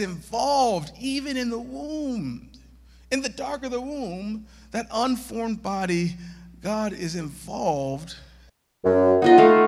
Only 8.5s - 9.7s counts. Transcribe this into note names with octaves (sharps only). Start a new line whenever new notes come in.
F#2
D#4 F4 D#5 F#5
A3 F5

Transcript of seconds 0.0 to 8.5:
involved even in the womb. In the dark of the womb, that unformed body, God is involved